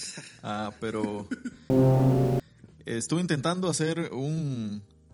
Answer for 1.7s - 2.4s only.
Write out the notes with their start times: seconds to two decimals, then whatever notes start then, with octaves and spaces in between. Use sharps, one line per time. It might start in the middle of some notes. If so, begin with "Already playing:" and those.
Already playing: G#2 C3 F3 G#3 C#4
1.94 C#3 F#3 A#3 D4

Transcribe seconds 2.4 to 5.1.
estuve intentando hacer un